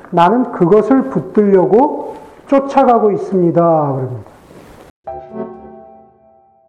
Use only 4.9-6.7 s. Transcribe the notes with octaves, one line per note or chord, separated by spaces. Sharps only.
D2 E5 G5
C3 F#3 A3
D2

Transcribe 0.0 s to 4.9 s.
나는 그것을 붙들려고 쫓아가고 있습니다. 그럽니다.